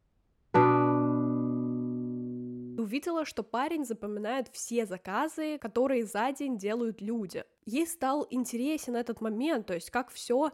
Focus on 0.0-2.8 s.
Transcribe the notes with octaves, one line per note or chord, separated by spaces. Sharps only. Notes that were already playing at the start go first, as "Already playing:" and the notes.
B2 D4 B4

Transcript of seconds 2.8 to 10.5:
увидела, что парень запоминает все заказы, которые за день делают люди. Ей стал интересен этот момент, то есть как все